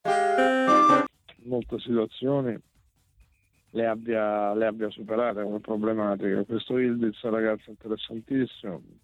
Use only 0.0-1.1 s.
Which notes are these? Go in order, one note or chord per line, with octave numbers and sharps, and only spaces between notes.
G#3 G4 F5
C4
G3 D#4 F4 D6
C#3 B3 C4 D4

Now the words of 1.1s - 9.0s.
in molte situazioni le abbia, le abbia superate come problematiche. Questo Ildiz è un ragazzo interessantissimo,